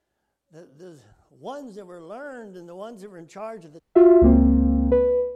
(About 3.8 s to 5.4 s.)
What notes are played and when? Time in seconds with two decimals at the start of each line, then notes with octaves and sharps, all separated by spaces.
3.95 F4 F#4 E5
4.22 C#2 A#3 C4
4.92 B4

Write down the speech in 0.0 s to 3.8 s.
the, the ones that were learned and the ones that were in charge of the